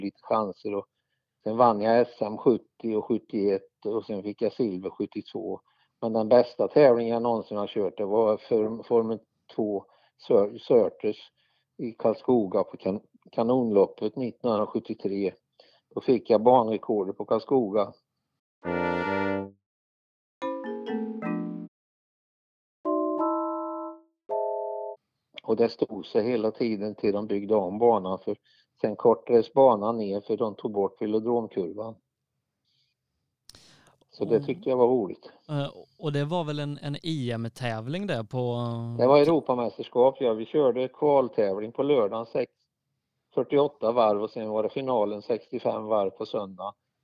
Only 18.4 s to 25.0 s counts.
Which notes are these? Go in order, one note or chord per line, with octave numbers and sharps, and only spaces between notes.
F2 D4 A#4
G2
C#4 E4 C5 B5
A#3 G#4 A#4
A3 A#3 C4 A4 A#4
F3 A3 B3 D4 F4
D#4 F#4 D5 E5 C6
E4 D#5 A5 B5 C6 E6
G#4 C5 D#5 E5 A5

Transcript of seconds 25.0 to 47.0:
och det stod sig hela tiden till de byggde om banan för sen kortades banan ner för de tog bort velodromkurvan. Så det tyckte jag var roligt. Eh, och det var väl en, en EM-tävling där på? Det var Europamästerskap, ja. Vi körde kvaltävling på lördagen 6, 48 varv och sen var det finalen 65 varv på söndag.